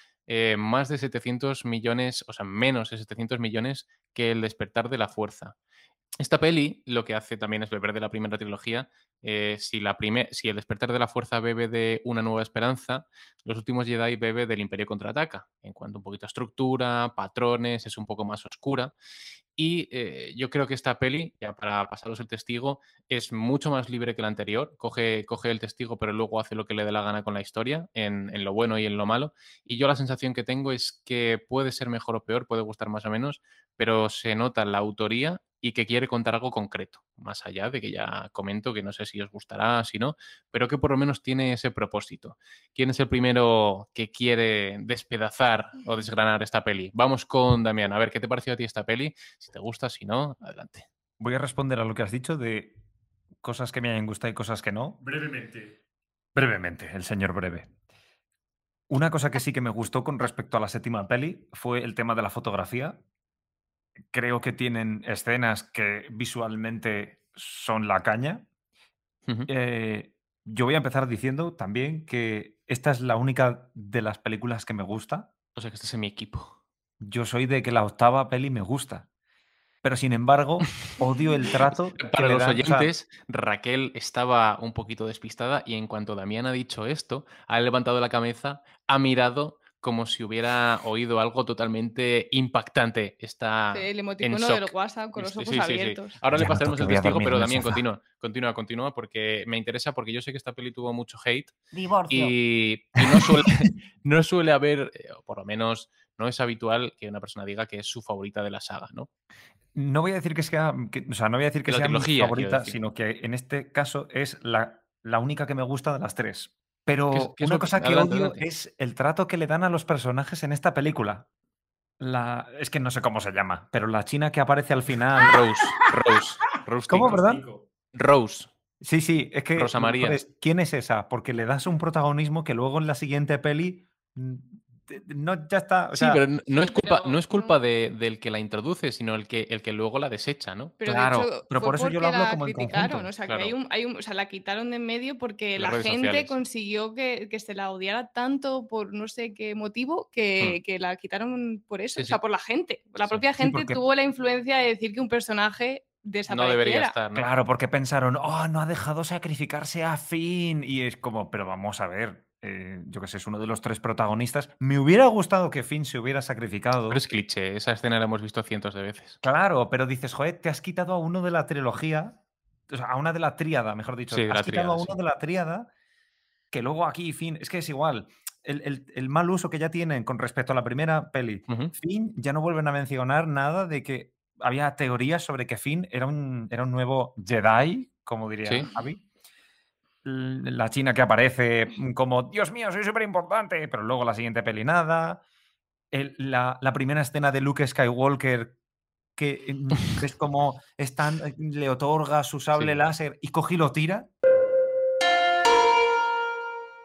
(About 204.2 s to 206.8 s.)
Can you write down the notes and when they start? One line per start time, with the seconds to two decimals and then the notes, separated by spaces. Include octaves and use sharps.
204.24 C5
205.01 F4
205.45 A#4